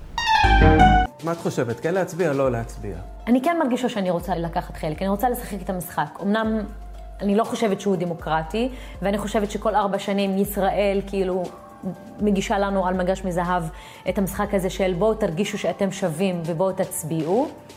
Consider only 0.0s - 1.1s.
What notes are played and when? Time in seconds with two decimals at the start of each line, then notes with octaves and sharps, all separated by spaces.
0.18 A#5
0.27 A5
0.35 G#5
0.44 G#1 G5
0.61 F#2 D#3
0.79 G#1 F#5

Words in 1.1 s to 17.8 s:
מה את חושבת, כן להצביע, לא להצביע? אני כן מרגישה שאני רוצה לקחת חלק, אני רוצה לשחק את המשחק. אמנם אני לא חושבת שהוא דמוקרטי, ואני חושבת שכל ארבע שנים ישראל כאילו מגישה לנו על מגש מזהב את המשחק הזה של בואו תרגישו שאתם שווים ובואו תצביעו.